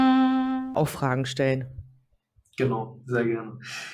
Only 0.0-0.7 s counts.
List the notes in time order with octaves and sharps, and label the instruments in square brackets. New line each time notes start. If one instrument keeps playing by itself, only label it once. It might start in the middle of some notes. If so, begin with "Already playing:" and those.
Already playing: [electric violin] C4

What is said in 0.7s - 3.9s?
auch Fragen stellen. Genau, sehr gerne.